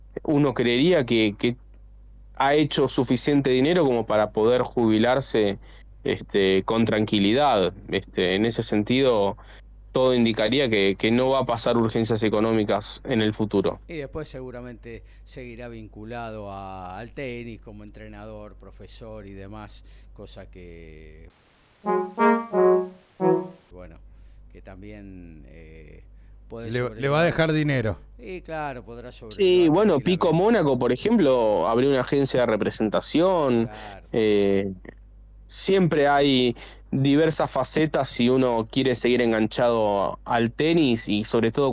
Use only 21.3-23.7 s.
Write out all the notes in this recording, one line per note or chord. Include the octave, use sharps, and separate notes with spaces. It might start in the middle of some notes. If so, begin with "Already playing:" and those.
F#3 G#3
G#3 A#3
F#3 G#3
E3 F#3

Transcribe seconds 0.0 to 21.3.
uno creería que, que ha hecho suficiente dinero como para poder jubilarse este, con tranquilidad. Este, en ese sentido, todo indicaría que, no va a pasar urgencias económicas en el futuro. Y después seguramente seguirá vinculado al tenis como entrenador, profesor y demás, cosa que,